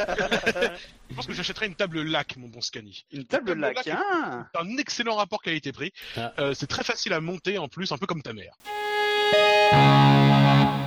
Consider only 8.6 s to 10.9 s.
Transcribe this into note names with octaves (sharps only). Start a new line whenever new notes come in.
G#4
D#5
C#2 C#3